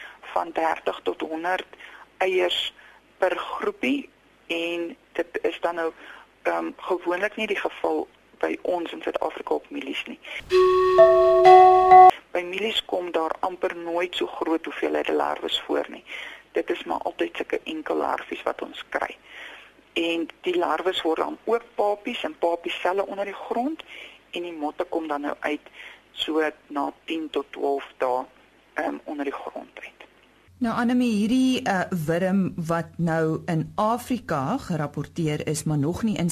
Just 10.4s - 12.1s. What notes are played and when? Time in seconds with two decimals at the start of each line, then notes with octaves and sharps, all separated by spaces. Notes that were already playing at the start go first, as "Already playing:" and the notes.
10.51 F#4
10.98 E5
11.44 F#4 F#5
11.91 F#5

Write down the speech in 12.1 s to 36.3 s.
By mielies kom daar amper nooit so groot hoeveelhede larwes voor nie. Dit is maar altyd sulke enkel larwies wat ons kry. En die larwes word dan ook papies en papies selle onder die grond en die motte kom dan nou uit so na 10 tot 12 dae um, onder die grond uit. Nou Anemie hierdie uh, wurm wat nou in Afrika gerapporteer is maar nog nie in